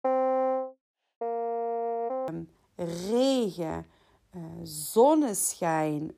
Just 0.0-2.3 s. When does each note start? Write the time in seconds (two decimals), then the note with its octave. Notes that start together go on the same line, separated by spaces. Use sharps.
0.05 C4
1.22 A#3
2.09 C4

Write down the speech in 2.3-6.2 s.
regen, uh, zonneschijn.